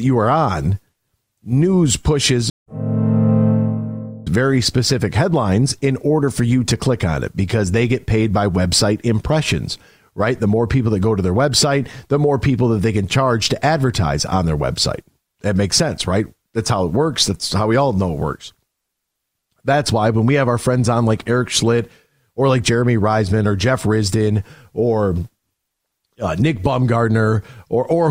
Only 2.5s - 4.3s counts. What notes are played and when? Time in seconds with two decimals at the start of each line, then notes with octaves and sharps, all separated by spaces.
2.72 A2 D#3 A3 C4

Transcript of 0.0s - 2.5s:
you are on, news pushes